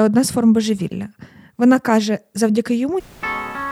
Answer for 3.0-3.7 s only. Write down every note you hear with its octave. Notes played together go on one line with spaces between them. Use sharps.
B2 G#3 C#4 A4
C#4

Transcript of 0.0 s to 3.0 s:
одна з форм божевілля. Вона каже: завдяки йому